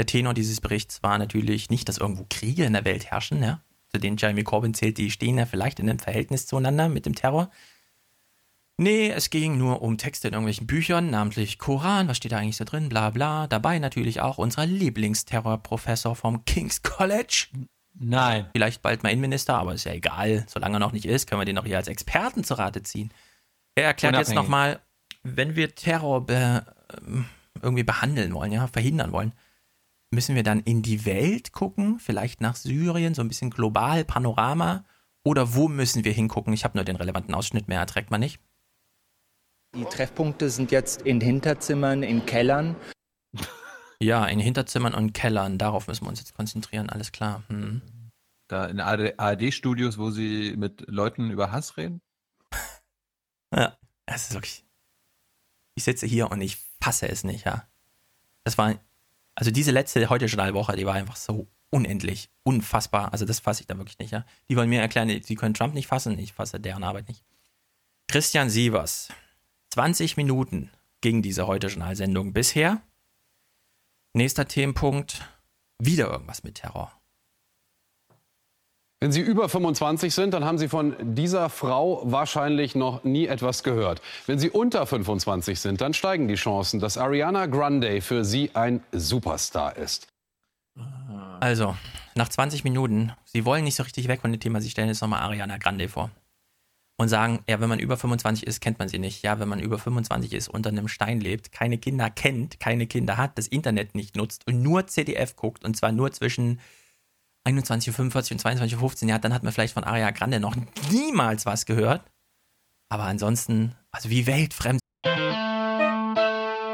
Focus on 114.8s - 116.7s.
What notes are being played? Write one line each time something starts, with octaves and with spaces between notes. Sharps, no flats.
E3 C5
D#3
A3
D#5
A3 E5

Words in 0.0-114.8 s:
Tenor dieses Berichts war natürlich nicht, dass irgendwo Kriege in der Welt herrschen, ja, zu denen Jeremy Corbyn zählt, die stehen ja vielleicht in einem Verhältnis zueinander mit dem Terror. Nee, es ging nur um Texte in irgendwelchen Büchern, namentlich Koran, was steht da eigentlich so drin, bla bla. Dabei natürlich auch unser Lieblingsterrorprofessor vom King's College. Nein. Vielleicht bald mal Innenminister, aber ist ja egal. Solange er noch nicht ist, können wir den noch hier als Experten zu Rate ziehen. Er erklärt Unabhängig. jetzt nochmal, wenn wir Terror be, irgendwie behandeln wollen, ja, verhindern wollen, müssen wir dann in die Welt gucken, vielleicht nach Syrien, so ein bisschen global, Panorama, oder wo müssen wir hingucken? Ich habe nur den relevanten Ausschnitt, mehr erträgt man nicht. Die Treffpunkte sind jetzt in Hinterzimmern, in Kellern. Ja, in Hinterzimmern und Kellern, darauf müssen wir uns jetzt konzentrieren, alles klar. Hm. Da in ARD-Studios, wo sie mit Leuten über Hass reden? ja, das ist wirklich. Ich sitze hier und ich hasse es nicht, ja. Das war, also diese letzte heute Journalwoche, die war einfach so unendlich, unfassbar. Also das fasse ich da wirklich nicht, ja. Die wollen mir erklären, sie können Trump nicht fassen, ich fasse deren Arbeit nicht. Christian Sievers, 20 Minuten ging diese heute Journalsendung bisher. Nächster Themenpunkt, wieder irgendwas mit Terror. Wenn Sie über 25 sind, dann haben Sie von dieser Frau wahrscheinlich noch nie etwas gehört. Wenn Sie unter 25 sind, dann steigen die Chancen, dass Ariana Grande für Sie ein Superstar ist. Also, nach 20 Minuten, Sie wollen nicht so richtig weg von dem Thema, Sie stellen jetzt nochmal Ariana Grande vor. Und sagen, ja, wenn man über 25 ist, kennt man sie nicht. Ja, wenn man über 25 ist, unter einem Stein lebt, keine Kinder kennt, keine Kinder hat, das Internet nicht nutzt und nur CDF guckt und zwar nur zwischen 21.45 Uhr und 22.15 Uhr, ja, dann hat man vielleicht von Aria Grande noch niemals was gehört. Aber ansonsten, also wie weltfremd